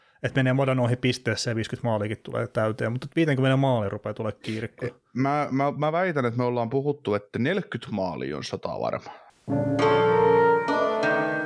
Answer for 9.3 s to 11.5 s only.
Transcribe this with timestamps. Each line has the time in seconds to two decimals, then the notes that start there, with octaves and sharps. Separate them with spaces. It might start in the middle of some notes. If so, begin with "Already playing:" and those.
9.48 D#1 C#3 D4
9.79 F3 A4 C#5
10.09 A#4
10.68 A3 D4 B4 D#5
11.03 D#3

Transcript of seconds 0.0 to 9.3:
että menee modan ohi pisteessä ja 50 maalikin tulee täyteen, mutta 50 maali rupeaa tulee kiirikkoa. mä, mä, mä väitän, että me ollaan puhuttu, että 40 maalia on sata varma,